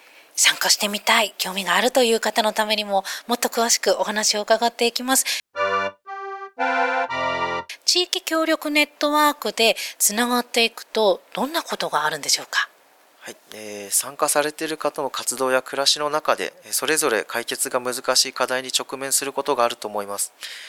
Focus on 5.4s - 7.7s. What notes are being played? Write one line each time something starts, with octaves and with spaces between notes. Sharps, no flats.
G2 B4 D5 D6 F6
G4
C4 B4 F5 G5 A5
F2 C3 A#5 B5 D6 F6